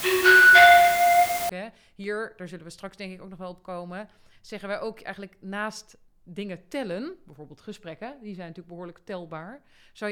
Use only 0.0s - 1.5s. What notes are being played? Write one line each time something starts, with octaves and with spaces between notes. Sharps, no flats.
F#4
F#6
F5